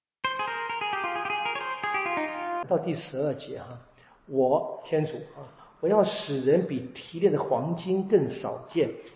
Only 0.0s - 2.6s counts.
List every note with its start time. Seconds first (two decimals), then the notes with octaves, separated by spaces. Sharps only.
0.25 C5
0.39 G#4
0.48 A#4
0.70 A#4
0.81 G#4
0.93 G4
1.04 F4
1.16 G#4
1.25 G4
1.30 G#4
1.46 A#4
1.55 C#5
1.61 C5
1.84 G#4
1.94 G4
2.06 F4
2.17 D#4
2.28 F4